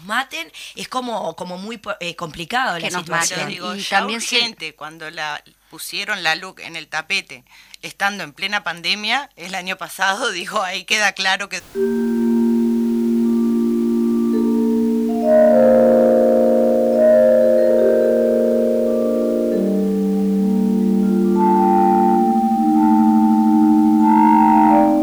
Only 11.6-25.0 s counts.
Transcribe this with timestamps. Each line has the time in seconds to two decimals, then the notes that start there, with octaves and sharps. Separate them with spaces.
11.75 A#3 G4
11.96 F4
12.18 A#3
12.39 A#3
12.61 F4
12.83 F4
13.04 A#3
13.25 D4
13.47 F4
13.69 A#3
13.90 D4
14.12 D4
14.33 A#3 A4
14.55 D4
14.77 A#3
14.98 A#3
15.09 F5
15.20 A#3 D#5
15.36 D5
15.42 A#3
15.50 C5
15.63 F4 A#4
15.85 D4
16.06 A#3
16.28 A#3
16.50 D4
16.72 A#3
16.93 A#3 D#5
17.09 C5
17.14 F4
17.25 D5
17.36 F4 A4
17.57 A#3 A#4
17.79 A#3 G4
18.00 A#3 A4
18.22 A#3
18.43 F4
18.65 A#3
18.87 D4
19.08 F4
19.30 D4
19.52 G3 A4
19.73 D4
19.95 G3
20.17 G3
20.38 A#3
20.60 F4
20.81 G3
21.03 F4
21.24 D4
21.36 A5
21.46 F4 G5
21.68 D4
21.89 A#3
22.11 A3
22.32 A3
22.54 D#4
22.75 A3 A5
22.97 A3
23.19 A3
23.40 D#4
23.62 D#4
23.84 A3
24.00 A5
24.05 D#4 A#5
24.27 D#4 G5
24.48 D#4 F5
24.70 C4 D5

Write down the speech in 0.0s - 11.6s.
maten, es como, como muy po- eh, complicado Que la nos situación. Maten. digo, Y ya también si- urgente, cuando la pusieron la LUC en el tapete, estando en plena pandemia, el año pasado, dijo, ahí queda claro que